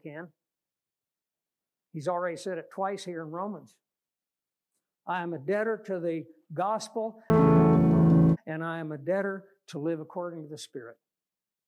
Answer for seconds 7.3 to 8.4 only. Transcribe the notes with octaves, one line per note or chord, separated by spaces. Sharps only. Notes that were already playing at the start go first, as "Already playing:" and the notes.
Already playing: E2 A3
C#3
F#3
A3
E2
C#3